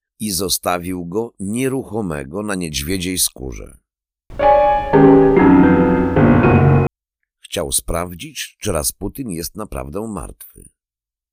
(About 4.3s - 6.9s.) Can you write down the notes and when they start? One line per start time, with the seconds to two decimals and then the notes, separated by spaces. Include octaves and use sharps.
4.39 C#5 D5 G#5
4.93 D#3 G#3 C#4 G4 B4
5.37 F2 F#3 C#4 D#4
5.63 B4
6.16 G1 A#2 C5
6.43 F#1 A3 F#4 D#7